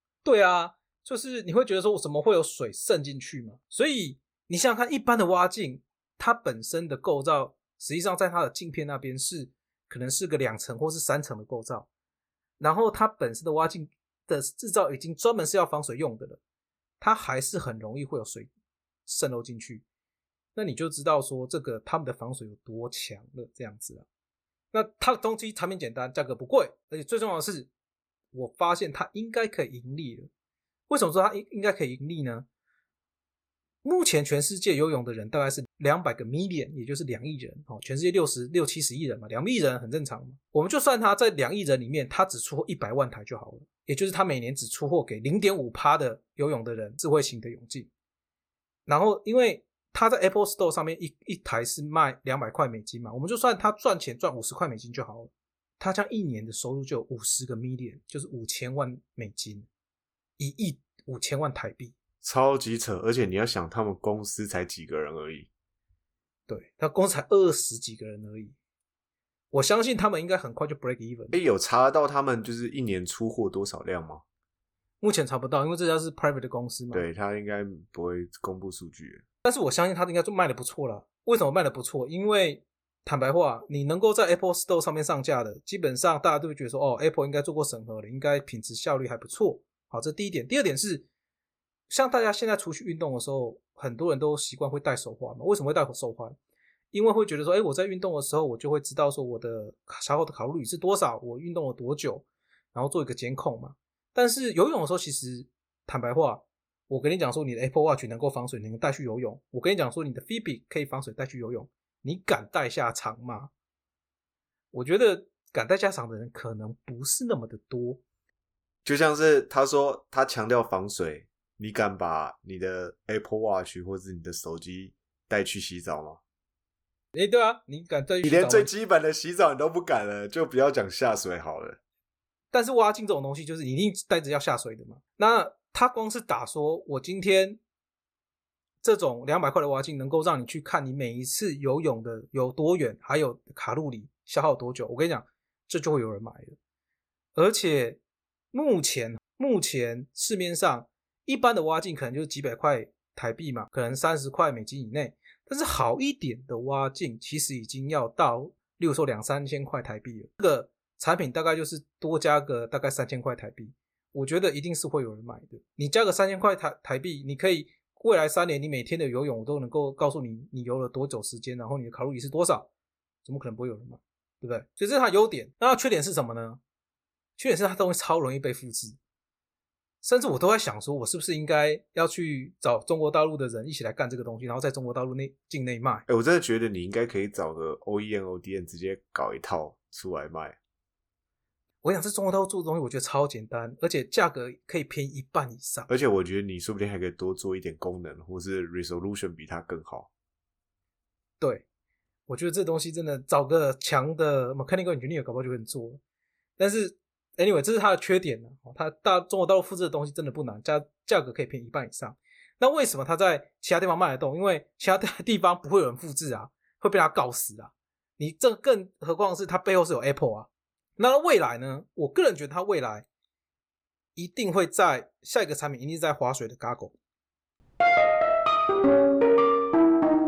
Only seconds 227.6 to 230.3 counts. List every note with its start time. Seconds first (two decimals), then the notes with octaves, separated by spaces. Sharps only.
227.80 F5
227.97 D#5
228.21 E5
228.46 D#6
228.69 G4
228.84 C#4
229.21 A#4
229.38 D6
229.73 E4
230.02 D#4